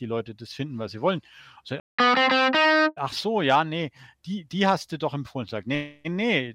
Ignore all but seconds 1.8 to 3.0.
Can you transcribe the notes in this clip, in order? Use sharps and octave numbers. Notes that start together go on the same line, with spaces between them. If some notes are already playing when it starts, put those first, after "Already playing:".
B3
C4
C4
D#4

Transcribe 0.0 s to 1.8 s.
Leute das finden, was sie wollen. Sag,